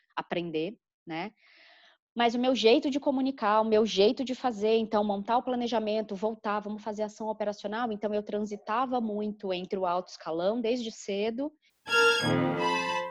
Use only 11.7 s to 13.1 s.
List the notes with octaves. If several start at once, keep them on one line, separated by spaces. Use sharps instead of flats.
A#4 A5 F6 G#6
F2 A#2 D#3
C5 A5 B5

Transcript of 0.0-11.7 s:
aprender, né? Mas o meu jeito de comunicar, o meu jeito de fazer, então montar o planejamento, voltar, vamos fazer ação operacional. Então eu transitava muito entre o alto escalão desde cedo